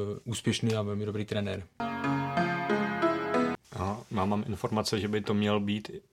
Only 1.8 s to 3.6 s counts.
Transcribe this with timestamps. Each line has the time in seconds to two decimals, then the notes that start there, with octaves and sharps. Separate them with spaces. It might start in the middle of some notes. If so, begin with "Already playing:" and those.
Already playing: C#3 A#3
2.04 C#3
2.37 F3
2.70 G#3
3.02 E4
3.34 B3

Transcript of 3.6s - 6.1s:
Aha, mám, informace, že by to měl být